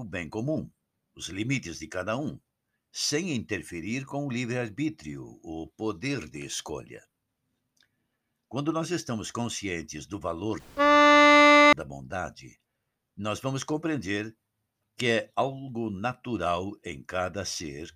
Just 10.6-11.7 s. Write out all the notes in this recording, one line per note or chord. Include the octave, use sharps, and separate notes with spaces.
D4